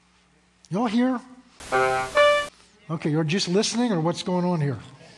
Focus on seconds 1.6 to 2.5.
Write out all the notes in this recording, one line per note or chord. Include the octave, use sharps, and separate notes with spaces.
C3
D5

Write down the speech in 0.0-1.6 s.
Y'all here?